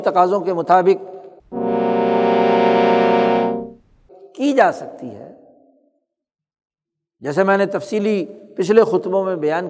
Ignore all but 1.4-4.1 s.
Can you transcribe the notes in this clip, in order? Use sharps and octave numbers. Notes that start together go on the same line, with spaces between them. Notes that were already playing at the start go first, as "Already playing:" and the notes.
C3 F#3 G3 A#3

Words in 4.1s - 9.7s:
کی جا سکتی ہے۔ جیسے میں نے تفصیلی پچھلے خطبوں میں بیان